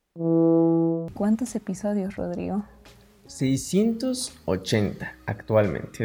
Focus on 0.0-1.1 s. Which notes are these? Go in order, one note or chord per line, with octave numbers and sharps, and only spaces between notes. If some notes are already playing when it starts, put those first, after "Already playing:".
E3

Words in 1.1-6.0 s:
cuántos episodios, Rodrigo? 680 actualmente